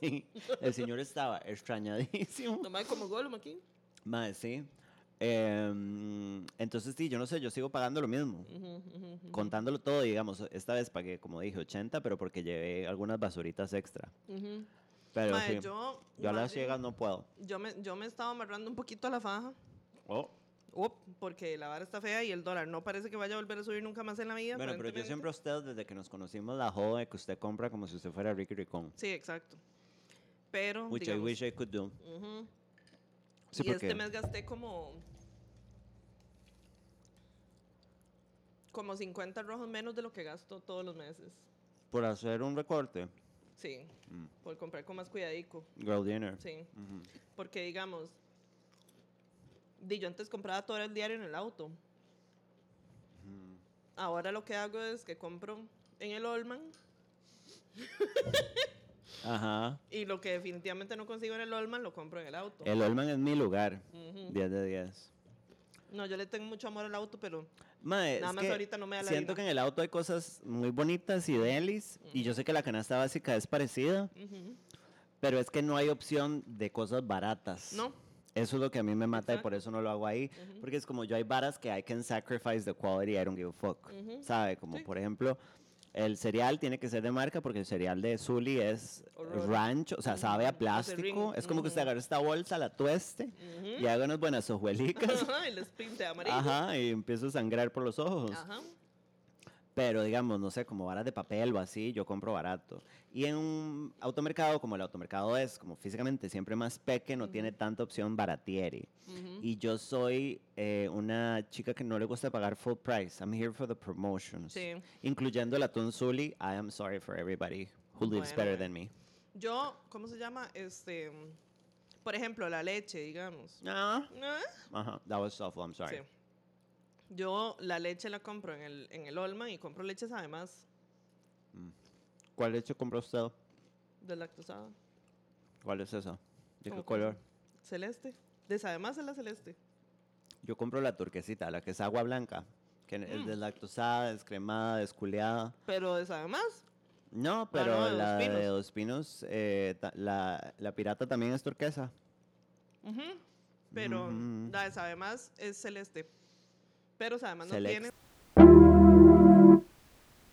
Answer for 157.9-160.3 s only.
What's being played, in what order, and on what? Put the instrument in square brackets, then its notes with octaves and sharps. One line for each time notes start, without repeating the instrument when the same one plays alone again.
[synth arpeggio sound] D#2 G3 E4 F4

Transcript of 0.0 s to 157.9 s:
sí, el señor estaba extrañadísimo. Nomás como Gollum aquí. Madre, sí. Em, entonces, sí, yo no sé, yo sigo pagando lo mismo. Contándolo todo, digamos, esta vez pagué, como dije, 80, pero porque llevé algunas basuritas extra. Pero sí, yo- yo a las ciegas no puedo. Yo me, yo me estaba amarrando un poquito a la faja. Oh. Up, porque la vara está fea y el dólar no parece que vaya a volver a subir nunca más en la vida. Bueno, pero yo siempre a usted, desde que nos conocimos, la jodo de que usted compra como si usted fuera Ricky Ricón. Sí, exacto. Pero, Which digamos, I wish I could do. Sí, y este mes gasté como... Como 50 rojos menos de lo que gasto todos los meses. por hacer un recorte, Sí, Mm. por comprar con más cuidadico. girl dinner. Sí, porque digamos, Di, yo antes compraba todo el diario en el auto. Ahora lo que hago es que compro en el Olman Ajá. y lo que definitivamente no consigo en el Olman lo compro en el auto. El Olman es mi lugar. 10 de 10. No, yo le tengo mucho amor al auto, pero Mae, Nada más que ahorita no me da la Siento vida. que en el auto hay cosas muy bonitas y delis. Y yo sé que la canasta básica es parecida. Pero es que no hay opción de cosas baratas. No. Eso es lo que a mí me mata y por eso no lo hago ahí. Porque es como yo hay varas que I can sacrifice the quality, I don't give a fuck. ¿Sabe? Como Sí. por ejemplo, el cereal tiene que ser de marca porque el cereal de Zully es Horror. ranch, o sea, sabe a plástico. Es como que usted agarra esta bolsa, la tueste y haga unas buenas hojuelicas. Ajá, y les pinte amarillo. Ajá, y empiezo a sangrar por los ojos. Ajá. Pero digamos, no sé, como varas de papel o así, yo compro barato. Y en un automercado, como el automercado es como físicamente siempre más peque, no tiene tanta opción baratieri. Y yo soy eh, una chica que no le gusta pagar full price. I'm here for the promotions. Sí. Incluyendo el atún Zully, I am sorry for everybody who lives Bueno, better than me. Yo, ¿cómo se llama? Este, por ejemplo, la leche, digamos. Ah. ¿Ah? Ajá, that was awful, I'm sorry. Sí. Yo la leche la compro en el, en el Olman y compro leches además ¿Cuál leche compró usted? de lactosada. ¿Cuál es esa? ¿De qué ¿Cómo que color? Celeste. De además es la celeste. Yo compro la turquesita, la que es agua blanca, que Mm. es deslactosada, descremada, desculeada. Pero de además. No, pero no, de Dos la Pinos. de Dos Pinos, eh, ta- la, la pirata también es turquesa. Pero Mm. la de además es celeste. Pero además no Celeste.